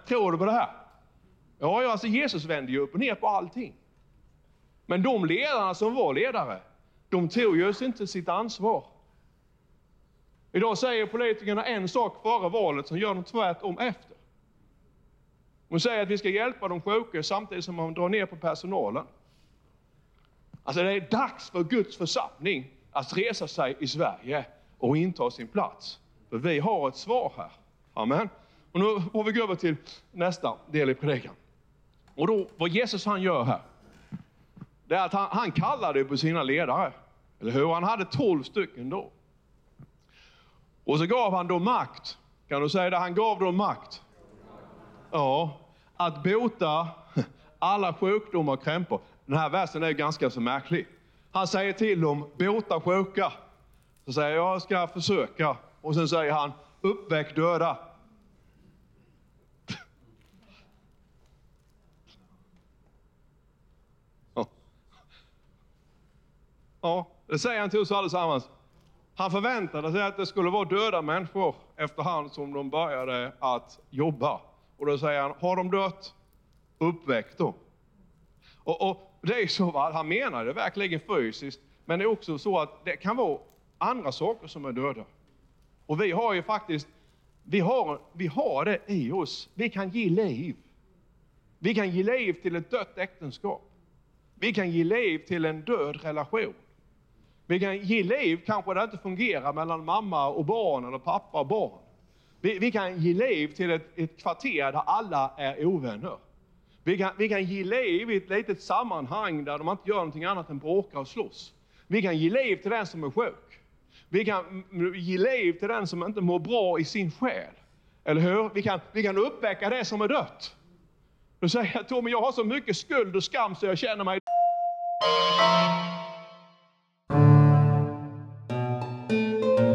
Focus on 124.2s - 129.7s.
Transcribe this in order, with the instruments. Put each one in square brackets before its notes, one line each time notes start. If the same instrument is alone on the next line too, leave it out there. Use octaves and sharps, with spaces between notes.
[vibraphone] F5
[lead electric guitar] F3 C6 [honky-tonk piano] A#4 C#5 D#5
[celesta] E5 E6 B6 [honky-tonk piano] A#5 C#6
[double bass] A2 D3
[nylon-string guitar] B2
A5
A3
C5
A#2